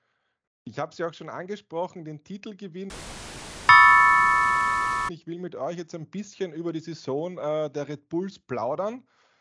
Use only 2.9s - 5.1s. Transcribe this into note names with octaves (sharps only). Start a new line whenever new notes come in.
B5 C#6 D#6 E6 A6 C#7